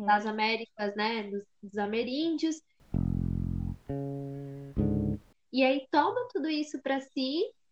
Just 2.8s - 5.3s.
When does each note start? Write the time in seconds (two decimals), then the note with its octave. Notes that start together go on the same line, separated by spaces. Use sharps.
2.94 F1
3.89 C#3
4.77 C#2 G#2 D3